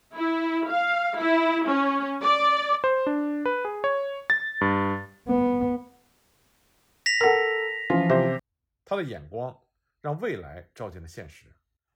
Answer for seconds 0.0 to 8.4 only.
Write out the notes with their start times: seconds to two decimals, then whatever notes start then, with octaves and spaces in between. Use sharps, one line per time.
0.15 E4
0.70 F5
1.18 E4
1.67 C#4
2.23 D5
2.84 C5
3.07 D4
3.46 B4
3.65 G#4
3.84 C#5
4.30 A6
4.61 G2
5.28 B3
7.06 A#6 B6 F7
7.21 A4 A#4 F#5 A#5
7.90 E3 F3 C#4 F4
8.10 C3 G4 C5 E5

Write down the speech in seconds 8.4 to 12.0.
他的眼光让未来照进了现实，